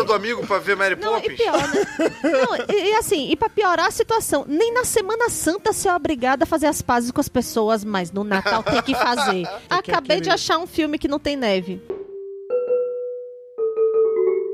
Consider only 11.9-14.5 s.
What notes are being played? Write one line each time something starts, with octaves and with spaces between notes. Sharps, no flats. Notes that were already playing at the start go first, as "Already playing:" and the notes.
Already playing: G4
B4
B4
A4
A4
A4
G4
F#4
G4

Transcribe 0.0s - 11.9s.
do amigo pra ver Mary Não, e Poppins. pior, né? Não, e, e assim, e pra piorar a situação, nem na Semana Santa você é obrigado a fazer as pazes com as pessoas, mas no Natal tem que fazer. Acabei de achar um filme que não tem neve.